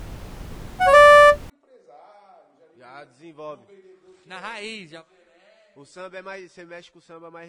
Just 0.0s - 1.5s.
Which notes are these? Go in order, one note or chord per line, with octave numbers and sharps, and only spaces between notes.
F#5
C#5
D5